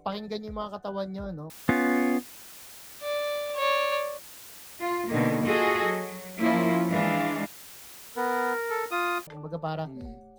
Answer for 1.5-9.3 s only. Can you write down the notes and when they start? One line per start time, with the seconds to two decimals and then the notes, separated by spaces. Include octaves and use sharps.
1.69 B3 C#4 F4
3.02 D5
3.56 C#5 D5
4.81 F4
5.10 B2 D3 D#3 A#3
5.45 F4 F#4 G#4 A4 D#5
5.83 F#3
6.40 F3 A#3 C#4 E4 F4
6.90 E3 G#3 D4 F5
8.16 B3 A#4
8.70 A4
8.91 F4 D#6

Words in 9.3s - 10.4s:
Kumbaga parang Mm.